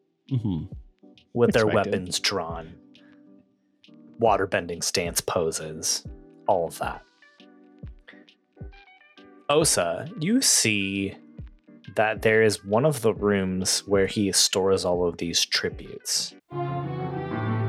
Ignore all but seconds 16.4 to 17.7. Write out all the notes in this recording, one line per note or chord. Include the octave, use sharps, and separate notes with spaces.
C#3 F4
F2
E3 F#4
F2
E3 G4
A2
A3